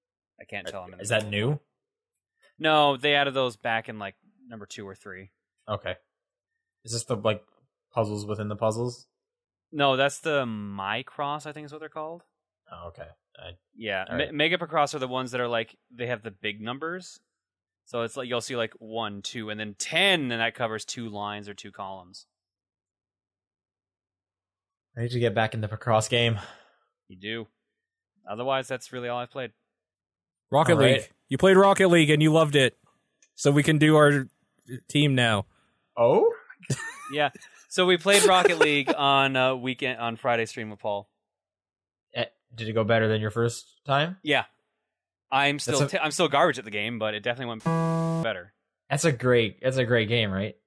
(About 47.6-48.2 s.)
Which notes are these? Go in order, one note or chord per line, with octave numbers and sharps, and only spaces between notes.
E3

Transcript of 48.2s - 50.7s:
better. That's a great that's a great game, right?